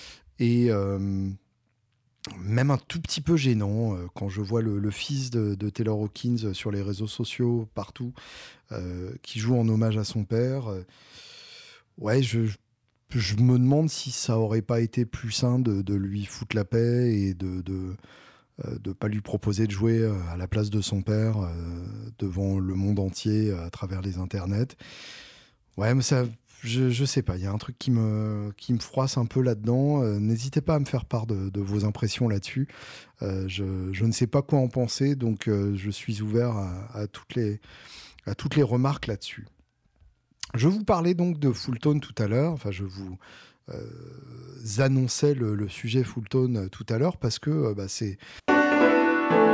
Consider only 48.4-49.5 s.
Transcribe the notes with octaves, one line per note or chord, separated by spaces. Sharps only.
D4 F#4
D4
B3 E4
E3 A3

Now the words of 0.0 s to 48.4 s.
et même un tout petit peu gênant quand je vois le, fils de, Taylor Hawkins sur les réseaux sociaux partout qui joue en hommage à son père. ouais, je, me demande si ça aurait pas été plus sain de, lui foutre la paix et de euh, pas lui proposer de jouer euh, à la place de son père euh, devant le monde entier à travers les internets. Ouais, mais ça, je, je sais pas, il y a un truc qui me, qui me froisse un peu là-dedans. N'hésitez pas à me faire part de, vos impressions là-dessus. je, je, ne sais pas quoi en penser, donc je suis ouvert à, à, toutes, les, à toutes les remarques là-dessus. Je vous parlais donc de Fulltone tout à l'heure, enfin je vous euh, annonçais le, sujet Fulltone euh, tout à l'heure parce que euh, bah, c'est